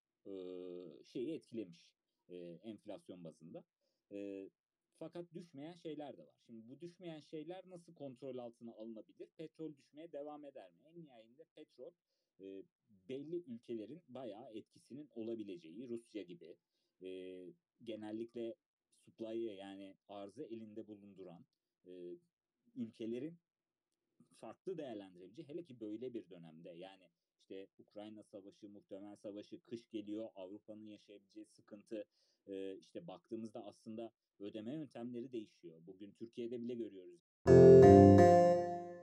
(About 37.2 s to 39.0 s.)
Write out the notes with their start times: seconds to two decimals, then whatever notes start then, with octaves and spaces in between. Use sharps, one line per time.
37.47 F2 C3
37.83 G2 F3
38.18 F3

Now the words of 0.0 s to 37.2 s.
e, şeyi etkilemiş e, enflasyon bazında. E, fakat düşmeyen şeyler de var. Şimdi bu düşmeyen şeyler nasıl kontrol altına alınabilir? Petrol düşmeye devam eder mi? En nihayetinde petrol e, belli ülkelerin bayağı etkisinin olabileceği Rusya gibi e, genellikle supply'ı yani arzı elinde bulunduran e, ülkelerin farklı değerlendirebileceği hele ki böyle bir dönemde yani işte Ukrayna savaşı, muhtemel savaşı, kış geliyor, Avrupa'nın yaşayabileceği sıkıntı, e, işte baktığımızda aslında ödeme yöntemleri değişiyor. Bugün Türkiye'de bile görüyoruz.